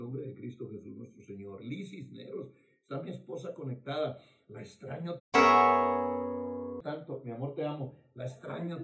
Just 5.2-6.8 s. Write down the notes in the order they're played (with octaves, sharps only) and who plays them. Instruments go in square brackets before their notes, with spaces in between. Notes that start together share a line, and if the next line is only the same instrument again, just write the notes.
[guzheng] F#2 B3 G#4 A#4 C#5 E5